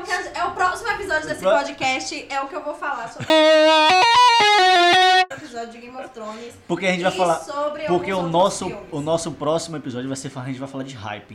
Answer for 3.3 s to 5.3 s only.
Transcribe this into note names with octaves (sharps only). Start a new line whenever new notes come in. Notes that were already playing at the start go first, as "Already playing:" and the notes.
Already playing: D#4
F#4
A#4
B4
A#4
G#4
F#4
F4
F#4